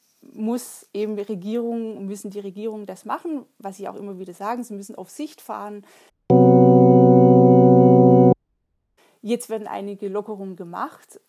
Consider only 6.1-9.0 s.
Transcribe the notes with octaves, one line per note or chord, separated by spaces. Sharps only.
C3 F#3 B3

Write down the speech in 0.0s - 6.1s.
muss eben Regierungen, müssen die Regierungen das machen, was sie auch immer wieder sagen, sie müssen auf Sicht fahren.